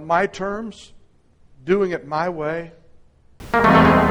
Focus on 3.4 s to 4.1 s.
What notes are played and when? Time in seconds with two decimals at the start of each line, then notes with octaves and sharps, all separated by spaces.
3.54 A#3
3.64 E2 B2 G3 A3 C4 D#4
3.75 A3
3.85 G#3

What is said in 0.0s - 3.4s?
my terms, doing it my way,